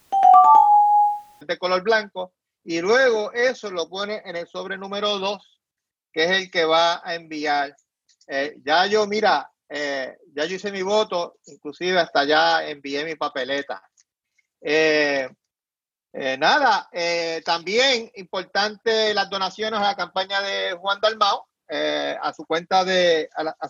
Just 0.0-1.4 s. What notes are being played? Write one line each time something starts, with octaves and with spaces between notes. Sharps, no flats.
G5
F#5
D6
A5
G#5